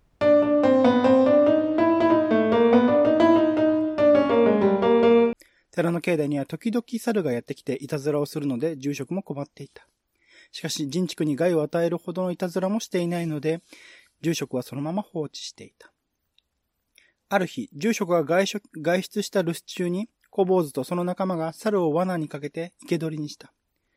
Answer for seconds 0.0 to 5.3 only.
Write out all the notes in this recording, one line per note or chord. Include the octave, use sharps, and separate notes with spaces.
D4
D4
C4
B3
C4
D4
D#4
E4
E4
D#4
A3
A#3
B3
D4
D#4
E4
D#4
D#4
D4
C#4
A#3
G#3
G3
A#3
A#3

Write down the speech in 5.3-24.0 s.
寺の境内には時々猿がやってきていたずらをするので、住職も困っていた。しかし、人畜に害を与えるほどのいたずらもしていないので、住職はそのまま放置していた。ある日、住職が外出外出した留守中に、小坊主とその仲間が猿を罠にかけて生け捕りにした。